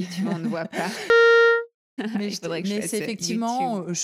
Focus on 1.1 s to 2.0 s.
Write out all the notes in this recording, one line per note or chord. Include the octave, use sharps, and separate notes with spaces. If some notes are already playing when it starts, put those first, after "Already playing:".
Already playing: A#4